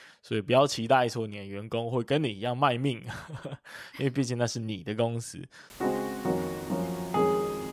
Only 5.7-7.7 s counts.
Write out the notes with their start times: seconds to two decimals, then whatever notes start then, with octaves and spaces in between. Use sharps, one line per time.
5.80 C#3 G#3 C4 F#4
6.25 F2 D#3 A#3 C#4 F#4
6.70 F#2 F3 A#3 C#4
7.14 F2 D#3 G#3 C#4 G#4